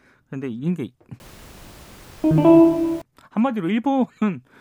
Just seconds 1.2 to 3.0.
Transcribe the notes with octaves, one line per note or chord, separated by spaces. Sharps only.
D#4
D#3
D4
E4